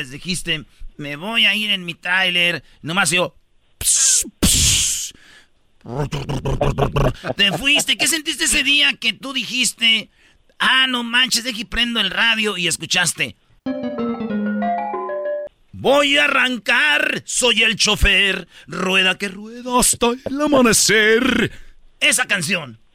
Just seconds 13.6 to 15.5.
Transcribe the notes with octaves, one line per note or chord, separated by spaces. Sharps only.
C4 D5
B3 D5
A#3 A#4
A#3
G5
A3
G#3 C5
C5
F5
G#5
F#4
D5
D5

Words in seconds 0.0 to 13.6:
les dijiste, me voy a ir en mi tráiler, nomás yo... Te fuiste. ¿Qué sentiste ese día que tú dijiste, ah, no manches, deje y prendo el radio y escuchaste?